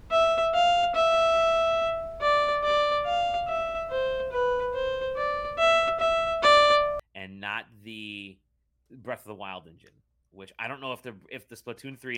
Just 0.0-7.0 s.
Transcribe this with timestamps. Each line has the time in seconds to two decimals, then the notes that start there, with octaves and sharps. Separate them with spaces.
0.11 E5
0.54 F5
0.96 E5
2.21 D5
2.64 D5
3.06 F5
3.48 E5
3.91 C5
4.32 B4
4.74 C5
5.17 D5
5.58 E5
6.00 E5
6.43 D5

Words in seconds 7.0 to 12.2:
and not the Breath of the Wild engine, which I don't know if the if the Splatoon 3